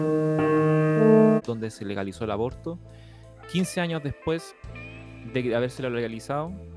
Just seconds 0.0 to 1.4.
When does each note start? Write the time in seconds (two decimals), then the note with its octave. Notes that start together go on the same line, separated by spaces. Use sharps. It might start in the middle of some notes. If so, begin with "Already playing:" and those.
Already playing: D#3
0.39 D#3
0.97 A3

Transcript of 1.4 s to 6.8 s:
donde se legalizó el aborto, 15 años después de habérselo legalizado